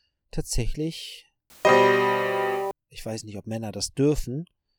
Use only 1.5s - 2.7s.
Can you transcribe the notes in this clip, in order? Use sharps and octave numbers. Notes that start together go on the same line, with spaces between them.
B2 G3 C5 D#5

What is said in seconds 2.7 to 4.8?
ich weiß nicht, ob Männer das dürfen,